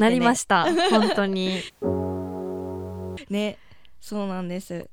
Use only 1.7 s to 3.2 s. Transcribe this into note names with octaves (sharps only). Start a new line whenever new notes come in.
F#2 F#3 C#4 G#4